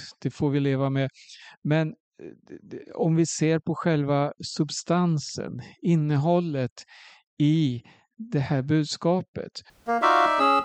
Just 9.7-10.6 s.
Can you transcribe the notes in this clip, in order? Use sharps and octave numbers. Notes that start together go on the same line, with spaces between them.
A#3
D#4 F4 F#4 D5 E5 F5
C#4 G#4 E6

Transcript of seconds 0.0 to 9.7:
Det får vi leva med. Men eh, om vi ser på själva substansen, innehållet i det här budskapet